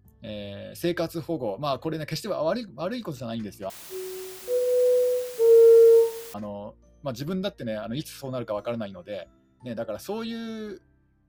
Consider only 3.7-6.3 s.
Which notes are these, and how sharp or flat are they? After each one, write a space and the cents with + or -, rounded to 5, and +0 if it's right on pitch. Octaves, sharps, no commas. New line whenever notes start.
F#4 +15
B4 +10
A#4 -30